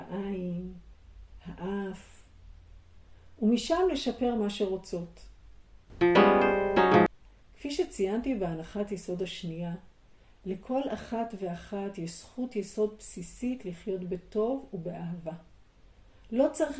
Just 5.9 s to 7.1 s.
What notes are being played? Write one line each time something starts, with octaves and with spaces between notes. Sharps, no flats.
F3
G3 G#3 B3 C#4
C5
F#3 C#4 D#4
G#2 F3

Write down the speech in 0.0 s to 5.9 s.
העין, האף, ומשם לשפר מה שרוצות.